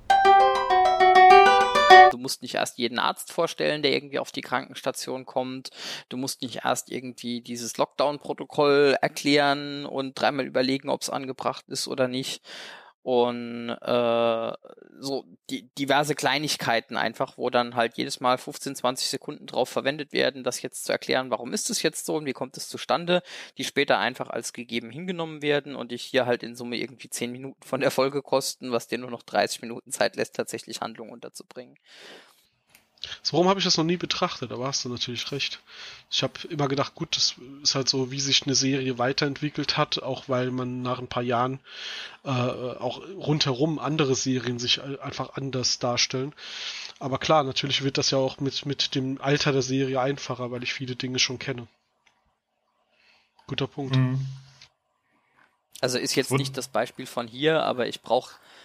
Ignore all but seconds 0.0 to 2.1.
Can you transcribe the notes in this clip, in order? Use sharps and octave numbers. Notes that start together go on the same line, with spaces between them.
G5
G4
C5
B5
F#4
E5
F#4
F#4
G4
B4
B4
D5
F#4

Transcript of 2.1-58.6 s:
Du musst nicht erst jeden Arzt vorstellen, der irgendwie auf die Krankenstation kommt. Du musst nicht erst irgendwie dieses Lockdown-Protokoll erklären und dreimal überlegen, ob es angebracht ist oder nicht und äh, so die, diverse Kleinigkeiten einfach, wo dann halt jedes Mal 15, 20 Sekunden drauf verwendet werden, das jetzt zu erklären, warum ist es jetzt so und wie kommt es zustande, die später einfach als gegeben hingenommen werden und ich hier halt in Summe irgendwie 10 Minuten von der Folge kosten, was dir nur noch 30 Minuten Zeit lässt, tatsächlich Handlung unterzubringen. So, warum habe ich das noch nie betrachtet? Da warst du natürlich recht. Ich habe immer gedacht, gut, das ist halt so, wie sich eine Serie weiterentwickelt hat, auch weil man nach ein paar Jahren äh, auch rundherum andere Serien sich einfach anders darstellen. Aber klar, natürlich wird das ja auch mit, mit dem Alter der Serie einfacher, weil ich viele Dinge schon kenne. Guter Punkt. Mhm. Also ist jetzt nicht das Beispiel von hier, aber ich brauche